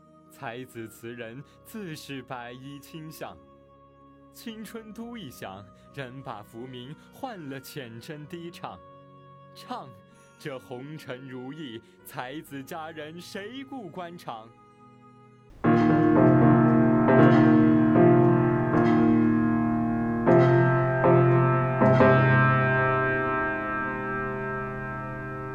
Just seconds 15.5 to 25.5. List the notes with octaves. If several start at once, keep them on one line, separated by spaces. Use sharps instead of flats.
A#2 D#3
A#2 D#3
C3 F3
A#2 D#3
C3
A#2 D#3
C3 F3
A#2 D#3
C3 F3
C3 F3
G#2 C3
G#2 C3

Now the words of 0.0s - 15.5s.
才子词人自是白衣卿相。青春都一响，人把浮名换了浅斟低唱。唱，这红尘如意，才子佳人谁顾官场？